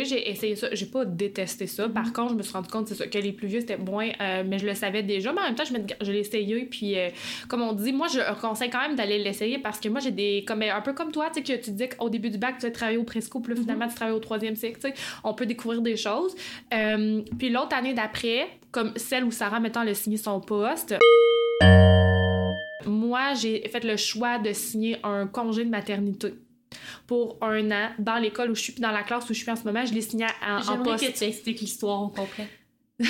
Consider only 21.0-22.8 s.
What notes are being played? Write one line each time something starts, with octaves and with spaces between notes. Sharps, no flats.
A#4 G7
F#2 D#5 A6 G7